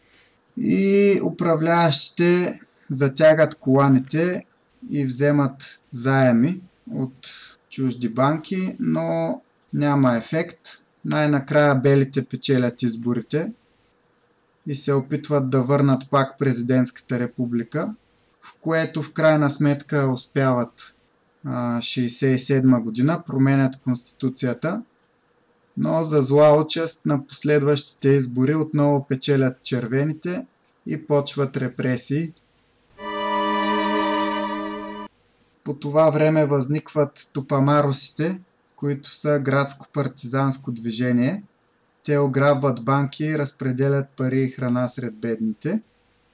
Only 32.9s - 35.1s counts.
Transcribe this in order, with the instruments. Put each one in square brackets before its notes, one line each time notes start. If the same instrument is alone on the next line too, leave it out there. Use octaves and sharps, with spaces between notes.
[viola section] G#3 D#4 D5 B5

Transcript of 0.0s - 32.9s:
И управляващите затягат коланите и вземат заеми от чужди банки, но няма ефект. Най-накрая белите печелят изборите и се опитват да върнат пак президентската република, в което в крайна сметка успяват 1967 година променят Конституцията, но за зла участ на последващите избори отново печелят червените и почват репресии.